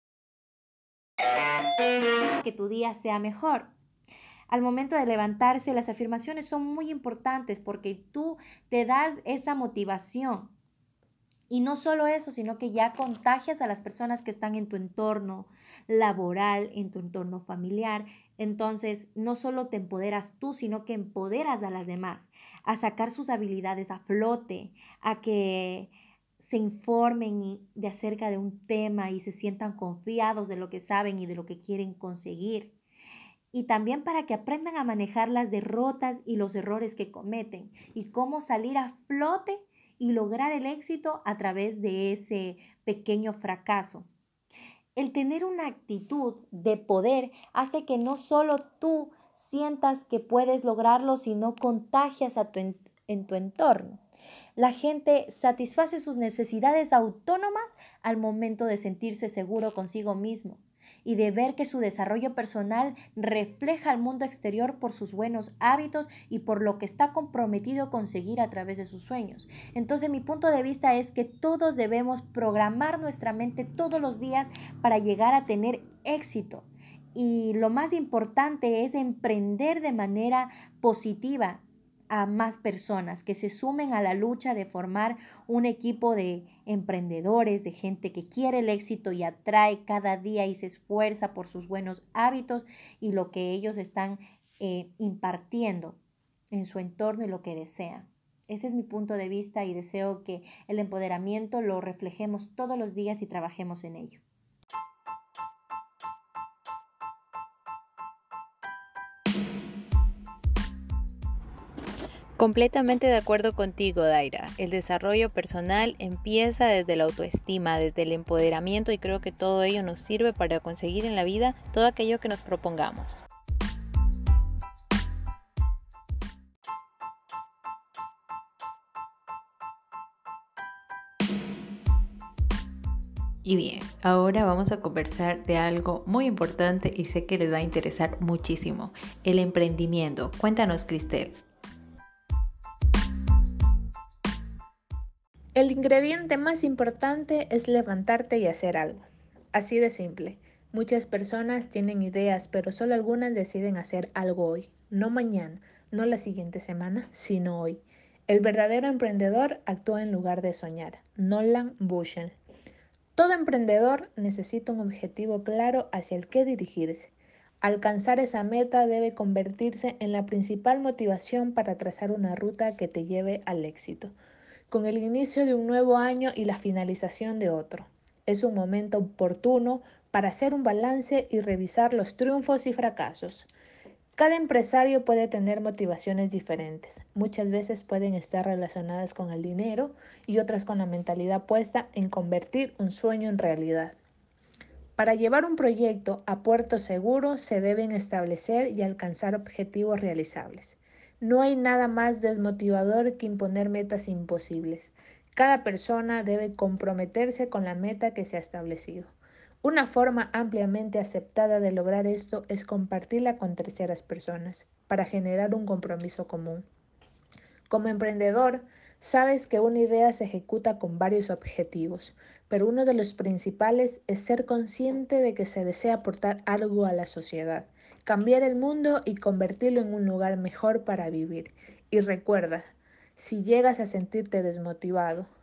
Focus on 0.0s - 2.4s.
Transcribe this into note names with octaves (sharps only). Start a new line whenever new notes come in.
D#5 F#5
D3
F5
B3
A#3
B1 C#3